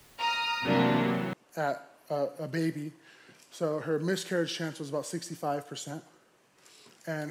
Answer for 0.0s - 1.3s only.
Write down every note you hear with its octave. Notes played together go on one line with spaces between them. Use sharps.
A#5 D#6 F6
C3 E3 F#3 G3 A#3 D4
E3 F#3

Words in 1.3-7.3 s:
at a, a baby so her miscarriage chance was about 65%. And